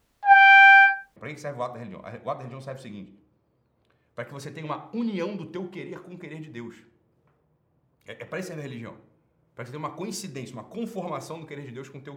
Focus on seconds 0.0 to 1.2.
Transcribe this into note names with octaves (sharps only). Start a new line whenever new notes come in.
G5